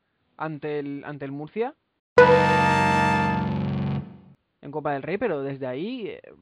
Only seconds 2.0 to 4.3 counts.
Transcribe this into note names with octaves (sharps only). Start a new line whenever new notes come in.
C#2 F#2 A#3 D#4 B4 A5